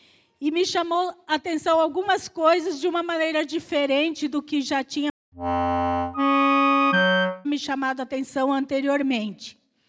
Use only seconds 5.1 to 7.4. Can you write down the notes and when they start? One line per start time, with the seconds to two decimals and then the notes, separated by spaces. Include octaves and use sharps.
5.35 F2
6.16 C#4 D#6
6.93 F#3 G6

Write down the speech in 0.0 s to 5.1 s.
E me chamou a atenção algumas coisas de uma maneira diferente do que já tinha